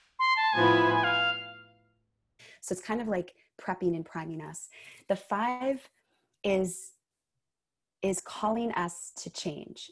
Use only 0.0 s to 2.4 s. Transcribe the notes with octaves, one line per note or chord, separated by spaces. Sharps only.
C6
A5
A2 F3 B3 E4 G#5
G#5
F5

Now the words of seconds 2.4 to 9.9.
So it's kind of like prepping and priming us. The five is is calling us to change.